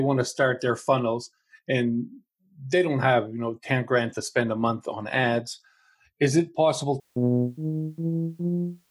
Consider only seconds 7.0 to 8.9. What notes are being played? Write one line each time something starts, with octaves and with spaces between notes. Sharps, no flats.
B2
D#3
E3
F3